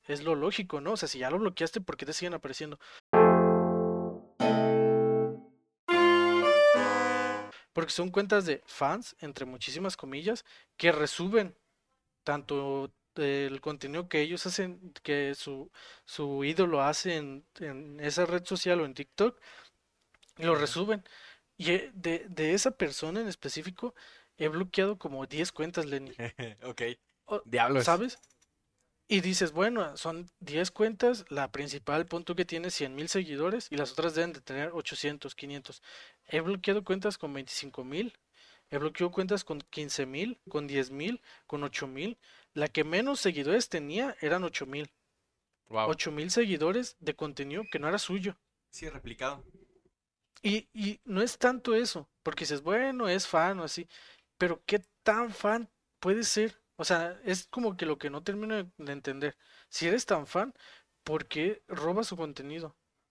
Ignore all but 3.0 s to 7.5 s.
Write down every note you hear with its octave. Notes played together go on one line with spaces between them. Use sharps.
F2 A3 G4 G#4
C3 A3 E4 A4 D#5
G#2 F4
D5
G#2 B3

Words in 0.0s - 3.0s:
Es lo lógico, ¿no? O sea, si ya lo bloqueaste, ¿por qué te siguen apareciendo?